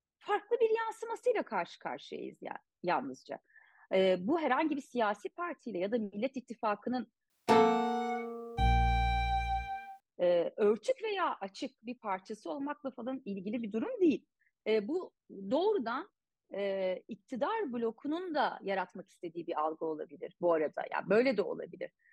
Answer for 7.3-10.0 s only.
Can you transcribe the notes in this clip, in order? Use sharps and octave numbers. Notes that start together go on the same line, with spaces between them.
A#3 A4 F#5
A#1 G5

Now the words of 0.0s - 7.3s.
farklı bir yansımasıyla karşı karşıyayız ya, yalnızca. E, bu herhangi bir siyasi partiyle ya da Millet İttifakı'nın